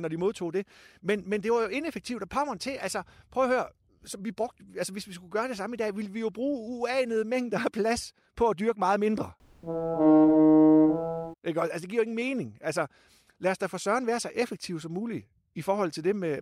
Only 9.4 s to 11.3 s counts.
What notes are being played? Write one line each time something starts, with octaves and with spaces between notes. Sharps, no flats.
E3
D#3
D#3
E3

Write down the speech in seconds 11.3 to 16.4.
Ikke? Altså, det giver jo ingen mening. Altså, lad os da for søren være så effektive som muligt i forhold til det med,